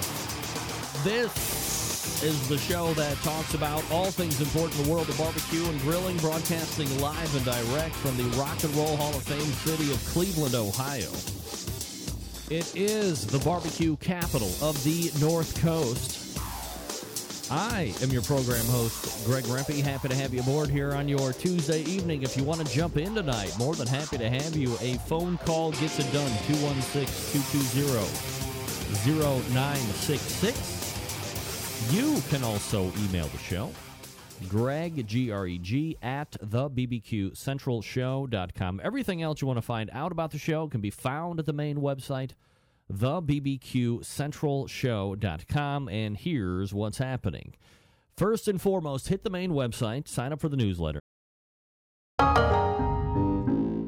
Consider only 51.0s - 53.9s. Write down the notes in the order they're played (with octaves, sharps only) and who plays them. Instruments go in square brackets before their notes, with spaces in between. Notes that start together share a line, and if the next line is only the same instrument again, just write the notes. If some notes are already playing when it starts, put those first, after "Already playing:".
[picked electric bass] D1 D#2 [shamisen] C#4 [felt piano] G#5 D#6
[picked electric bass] D#2 A2 [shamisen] A#3 D5 [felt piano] D#5
[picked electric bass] F#2 [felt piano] G#4 G5 A#5
[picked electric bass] G1 C#2 C4
[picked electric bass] F#1 B2 [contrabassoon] G2
[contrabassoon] A1 [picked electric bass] C4 C#4